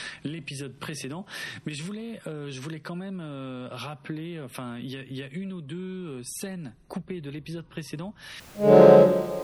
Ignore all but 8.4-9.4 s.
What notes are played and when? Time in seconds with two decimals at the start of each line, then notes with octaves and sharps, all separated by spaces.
8.56 G#3
8.61 D3
8.65 F#3
8.70 F3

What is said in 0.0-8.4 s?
l'épisode précédent. Mais je voulais, euh, je voulais quand même rappeler, enfin il y a, une ou deux scènes coupées de l'épisode précédent